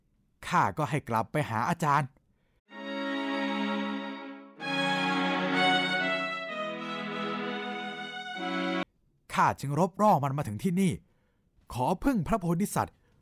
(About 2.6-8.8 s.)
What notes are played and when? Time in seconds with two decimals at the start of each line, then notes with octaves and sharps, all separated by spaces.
2.72 G#3 C#4 E4 A#5
4.60 D#3 F#3 C#4 G#5
5.54 F#5
6.01 E5
6.48 E3 G#3 B3 D#5
6.79 E5
7.11 E5
7.43 F#5
8.37 F#3 C#4 E4